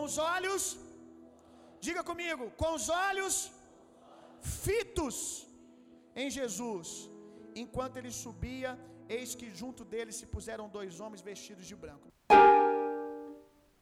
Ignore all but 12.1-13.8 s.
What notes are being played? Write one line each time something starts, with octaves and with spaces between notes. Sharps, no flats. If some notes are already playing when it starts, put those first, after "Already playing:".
D4 G4 A#4 G#5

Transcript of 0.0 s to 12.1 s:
os olhos, diga comigo, com os olhos fitos em Jesus, enquanto ele subia, eis que junto dele se puseram dois homens vestidos de branco.